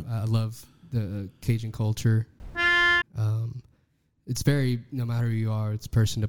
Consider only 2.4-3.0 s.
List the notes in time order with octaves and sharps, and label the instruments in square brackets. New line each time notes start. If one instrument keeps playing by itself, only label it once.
[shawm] F4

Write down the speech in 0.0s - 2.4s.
I love the Cajun culture.